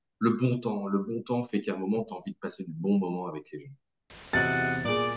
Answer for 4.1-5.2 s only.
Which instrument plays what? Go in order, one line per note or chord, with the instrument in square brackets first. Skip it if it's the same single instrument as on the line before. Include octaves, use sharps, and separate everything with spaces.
[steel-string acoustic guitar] E2 C3 [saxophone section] G#3 E4 F#4 [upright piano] A6
[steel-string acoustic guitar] A#2 G#4 [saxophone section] D5